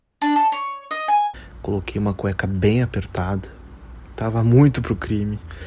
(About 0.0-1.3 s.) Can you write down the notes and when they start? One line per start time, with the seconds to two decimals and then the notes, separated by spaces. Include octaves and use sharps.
0.22 D4
0.36 A4
0.52 C#5
0.91 D#5
1.08 G#5